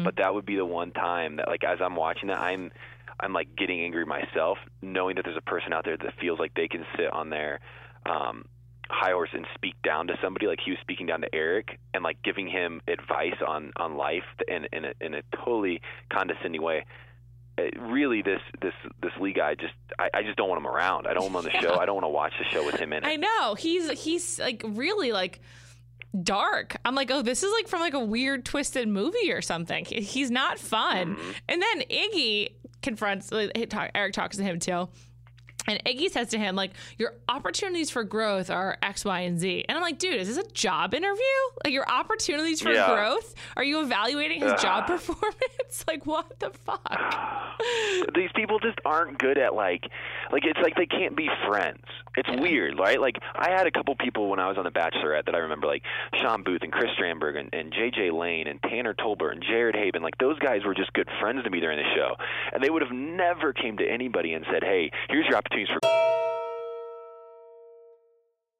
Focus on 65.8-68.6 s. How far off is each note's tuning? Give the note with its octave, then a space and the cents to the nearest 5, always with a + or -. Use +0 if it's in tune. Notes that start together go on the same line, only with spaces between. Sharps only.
A#4 +0 E5 +0